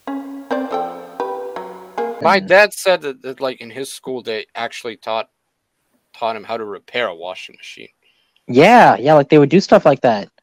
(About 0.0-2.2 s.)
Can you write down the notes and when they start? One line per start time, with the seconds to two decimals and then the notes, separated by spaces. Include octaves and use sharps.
0.07 C#4
0.51 C4 C5 D5
0.71 F3 A4 G5
1.20 G4 B4
1.56 F#3
1.98 A#3 G#4